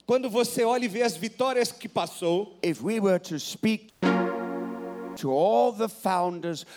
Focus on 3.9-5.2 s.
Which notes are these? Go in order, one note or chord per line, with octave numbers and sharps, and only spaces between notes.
F#3 A#3 C#4 F4 A#4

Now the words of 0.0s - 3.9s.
Quando você olha e vê as vitórias que passou, if we were to speak